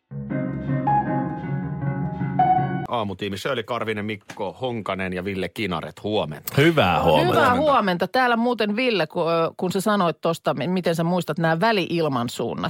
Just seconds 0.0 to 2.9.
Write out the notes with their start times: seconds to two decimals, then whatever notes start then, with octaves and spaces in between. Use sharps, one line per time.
0.11 C#2
0.30 C#3 F#3 C4 D#4
0.49 C#2
0.68 C#3 F#3 C4 D#4
0.87 C#2 G#5
1.06 C#3 F#3 C4 D#4
1.25 D#2
1.43 C#3 F#3
1.63 D#2
1.82 C#3 F#3
2.01 D#2
2.20 C#3 F#3
2.39 D#2 F#5
2.58 C#3 F#3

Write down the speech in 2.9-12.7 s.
aamutiimi Shirley Karvinen, Mikko Honkanen ja Ville Kinaret. Huomenta. Hyvää huomenta. Hyvää huomenta. Täällä muuten Ville, kun, kun sä sanoit tuosta, miten sä muistat nämä väli-ilmansuunnat.